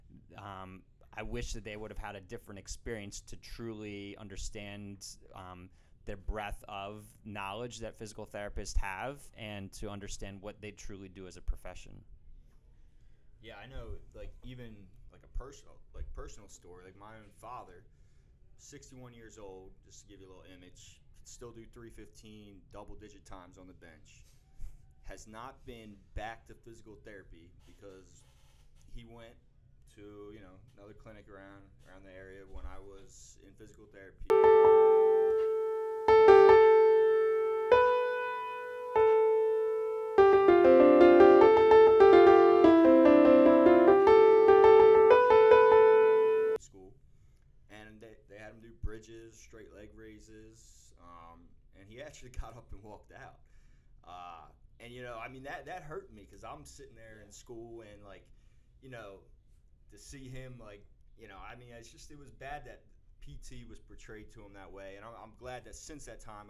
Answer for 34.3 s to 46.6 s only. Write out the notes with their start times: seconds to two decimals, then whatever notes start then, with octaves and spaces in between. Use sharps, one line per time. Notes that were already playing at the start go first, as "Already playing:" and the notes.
Already playing: G4 A4
34.44 A4
34.65 A4
36.08 A4
36.28 G4
36.49 A4
37.72 B4
38.96 A4
40.18 G4
40.33 G4
40.48 F4
40.64 C4
40.80 D4
41.01 F4
41.20 G4
41.41 A4
41.57 A4
41.71 A4
41.87 A4
42.00 G4
42.13 F4
42.27 G4
42.64 E4
42.85 C4
43.05 D4
43.25 C4
43.46 E4
43.66 F4
43.88 G4
44.07 A4
44.48 G4
44.64 A4
44.80 A4
44.95 A4
45.11 B4
45.30 A4
45.51 B4
45.72 A4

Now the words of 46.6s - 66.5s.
school, and they, they had him do bridges, straight leg raises, um, and he actually got up and walked out. Uh, and you know, I mean that that hurt me because I'm sitting there in school and like, you know, to see him like, you know, I mean, it's just it was bad that PT was portrayed to him that way, and I'm, I'm glad that since that time